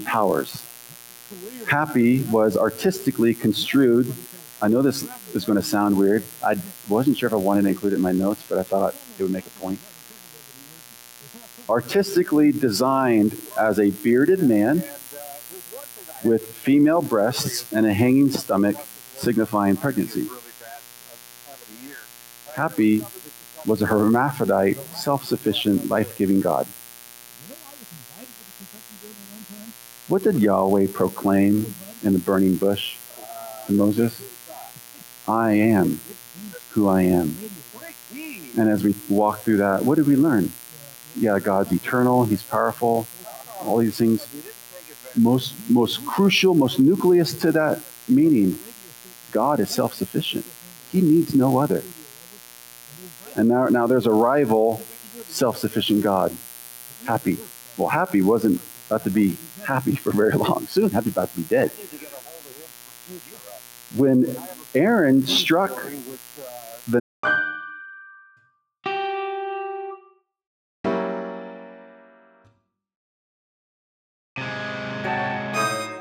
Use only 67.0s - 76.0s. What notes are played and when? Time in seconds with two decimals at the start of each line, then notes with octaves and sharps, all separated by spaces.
67.23 D6 F#6 G6
68.86 F#4 G4
70.84 F#3 G3 A#3 C#4 E4
74.38 C3 G#3
75.04 F#3 C#5 F#5 G5 A5
75.54 A2 D#4 C5 E5 C#6 D#6